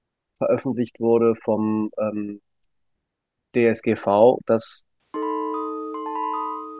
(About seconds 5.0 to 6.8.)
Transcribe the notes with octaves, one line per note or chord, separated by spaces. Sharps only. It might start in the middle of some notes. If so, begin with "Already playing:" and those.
D#4 A4 C6
B5
C6
D#6
C6
A5
B5
C6
D#6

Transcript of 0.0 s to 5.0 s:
veröffentlicht wurde vom ähm, DSGV, dass